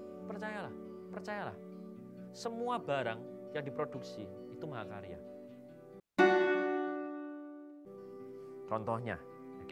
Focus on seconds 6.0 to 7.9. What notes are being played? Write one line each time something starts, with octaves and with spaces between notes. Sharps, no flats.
D4 F#4